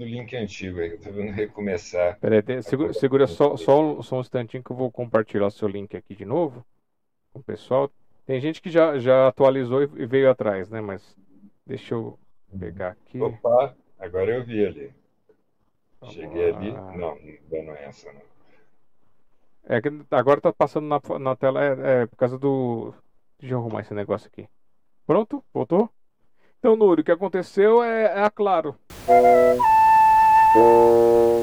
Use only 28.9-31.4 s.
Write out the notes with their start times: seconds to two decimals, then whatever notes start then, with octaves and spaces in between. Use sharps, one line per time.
29.08 B2 F5
29.23 F5
29.34 E5
29.59 B5
29.64 A5
30.55 A2
30.60 A#2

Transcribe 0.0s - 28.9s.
o link antigo aí. Estou vendo recomeçar. Peraí, tem, segura, segura só, só, só um instantinho que eu vou compartilhar o seu link aqui de novo com o pessoal. Tem gente que já, já atualizou e veio atrás, né? Mas deixa eu pegar aqui. Opa, agora eu vi ali. Cheguei ali. Não, não é essa, não. É que agora tá passando na, na tela, é, é por causa do. Deixa eu arrumar esse negócio aqui. Pronto? Voltou? Então, Núrio, o que aconteceu é, é a Claro,